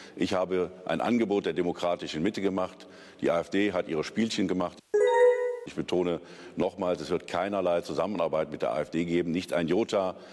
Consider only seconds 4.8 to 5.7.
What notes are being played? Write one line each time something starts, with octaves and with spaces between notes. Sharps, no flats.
G#4
B4
A#5
A#4
B4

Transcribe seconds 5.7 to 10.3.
Ich betone nochmals, es wird keinerlei Zusammenarbeit mit der AfD geben, nicht ein Jota